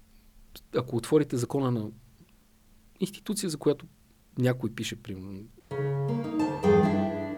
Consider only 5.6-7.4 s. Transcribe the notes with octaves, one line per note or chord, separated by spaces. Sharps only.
C#3
A#3
D#4
D2 C5 A5
E2 G2 F3 G#4 A4 G5
D4 E4